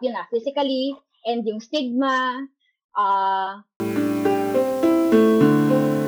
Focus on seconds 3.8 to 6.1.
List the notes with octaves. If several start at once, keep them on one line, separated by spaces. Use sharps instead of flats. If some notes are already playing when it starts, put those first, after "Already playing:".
Already playing: A2 G3
D4
G4
C4
E4
A3
D3
C4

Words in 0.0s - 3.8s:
Yun na, physically and yung stigma, uh,